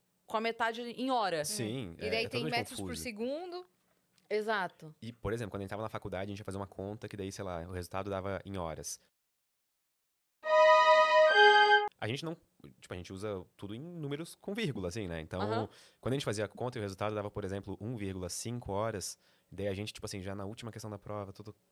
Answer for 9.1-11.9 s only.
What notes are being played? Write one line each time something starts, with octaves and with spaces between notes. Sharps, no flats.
D#5 B5
G#4 G6